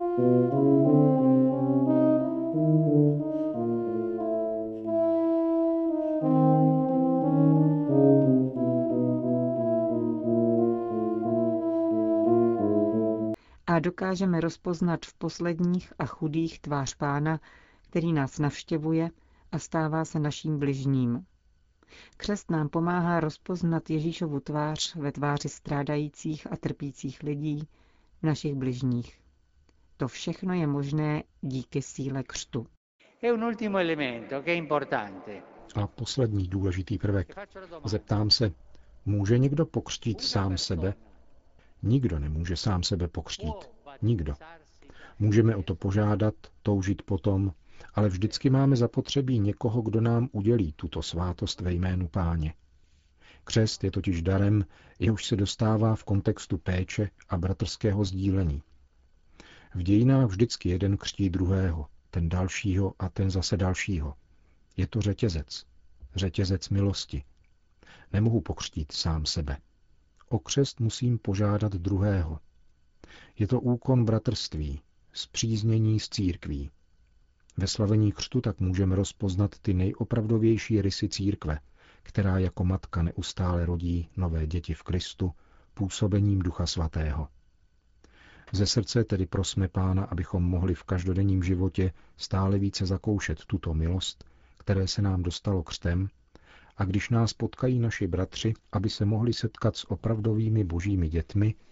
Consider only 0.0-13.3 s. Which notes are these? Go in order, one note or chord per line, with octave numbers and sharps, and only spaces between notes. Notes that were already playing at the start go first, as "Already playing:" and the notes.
Already playing: F4
B2
C#3 E4
D3 C4
C3 C4
C3 C#4
D#4
E4
D#3 E4
D3
D#4
A#2 F4
A2
E4
E4
D#4
D#3 C4
C4
E3 C4
D#3 C#4
D4
C#3 D#4
C3
B2 E4
B2 D#4
B2 E4
A#2 E4
A#2 D#4
A#2 E4
F4
A2
A#2 E4
E4
A2 E4
A#2 F4
G#2 E4
A2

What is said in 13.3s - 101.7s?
a dokážeme rozpoznat v posledních a chudých tvář Pána, který nás navštěvuje a stává se naším bližním. Křest nám pomáhá rozpoznat Ježíšovu tvář ve tváři strádajících a trpících lidí našich bližních. To všechno je možné díky síle křtu. A poslední důležitý prvek. Zeptám se, může někdo pokřtít sám sebe? Nikdo nemůže sám sebe pokřtít. Nikdo. Můžeme o to požádat, toužit potom, ale vždycky máme zapotřebí někoho, kdo nám udělí tuto svátost ve jménu páně. Křest je totiž darem, jehož se dostává v kontextu péče a bratrského sdílení. V dějinách vždycky jeden křtí druhého, ten dalšího a ten zase dalšího. Je to řetězec. Řetězec milosti. Nemohu pokřtít sám sebe. O křest musím požádat druhého. Je to úkon bratrství, zpříznění s církví. Ve slavení křtu tak můžeme rozpoznat ty nejopravdovější rysy církve, která jako matka neustále rodí nové děti v Kristu působením Ducha Svatého. Ze srdce tedy prosme Pána, abychom mohli v každodenním životě stále více zakoušet tuto milost, které se nám dostalo křtem, a když nás potkají naši bratři, aby se mohli setkat s opravdovými božími dětmi,